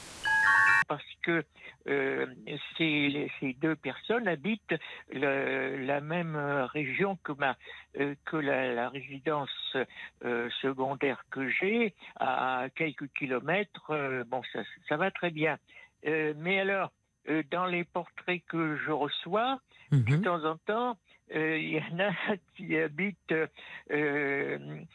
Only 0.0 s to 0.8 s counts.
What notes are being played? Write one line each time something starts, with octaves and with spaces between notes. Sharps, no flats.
A5 G#6 F#7
C#6 F6 G6 A6 A#6
A#5 F#6 A6
F6 A#6 D7 E7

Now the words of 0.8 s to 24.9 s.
parce que euh, ces, ces deux personnes habitent le- la même euh, région que ma euh, que la, la résidence euh, secondaire que j'ai à quelques kilomètres. bon, ça, ça va très bien. Euh, mais alors, euh, dans les portraits que je reçois, de Mhm. temps en temps, euh, il y en a qui habitent euh,